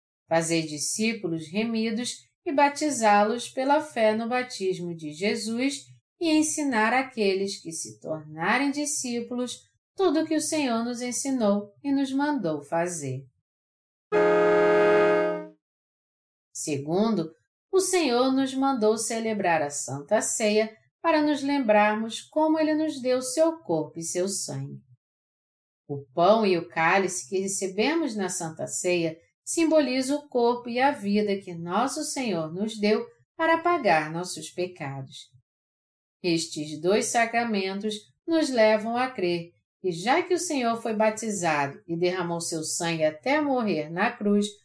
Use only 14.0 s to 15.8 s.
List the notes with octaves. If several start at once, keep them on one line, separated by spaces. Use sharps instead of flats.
F3 D#4 G#4